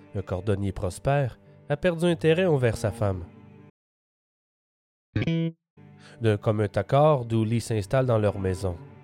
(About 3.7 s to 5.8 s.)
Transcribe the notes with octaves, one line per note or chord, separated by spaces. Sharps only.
G#2
A#2
E3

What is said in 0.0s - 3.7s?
un cordonnier prospère, a perdu intérêt envers sa femme.